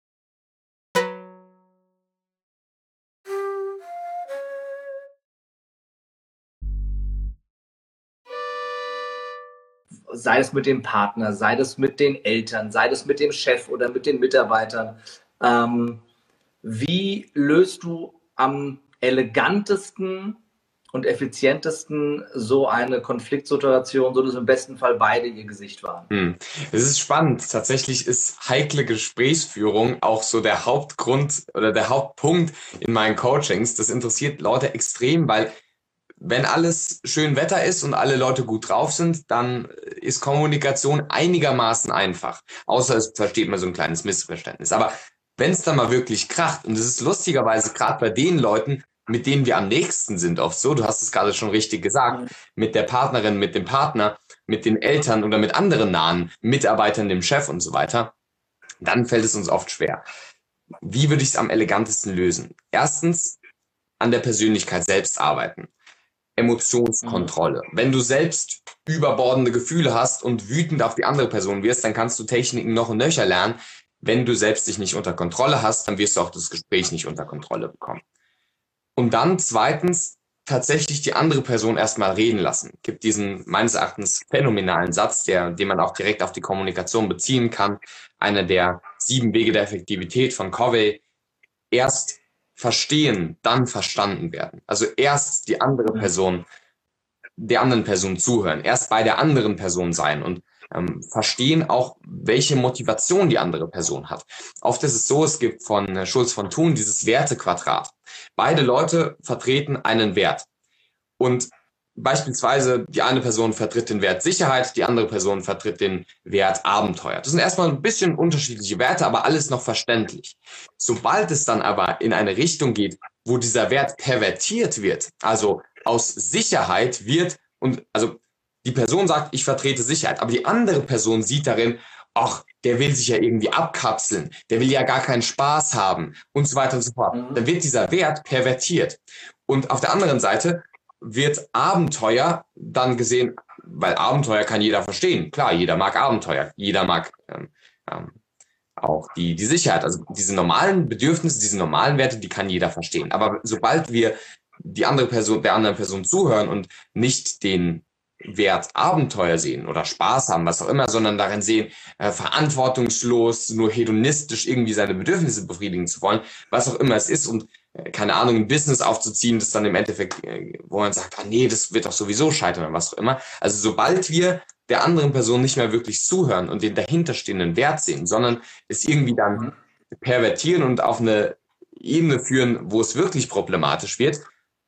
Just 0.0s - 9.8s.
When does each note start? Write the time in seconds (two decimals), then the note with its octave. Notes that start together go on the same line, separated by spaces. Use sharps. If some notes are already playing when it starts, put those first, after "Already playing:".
0.95 F#3 B4 A#6
3.27 G4
3.80 F5
4.28 C#5
6.62 G1
8.28 B4 D5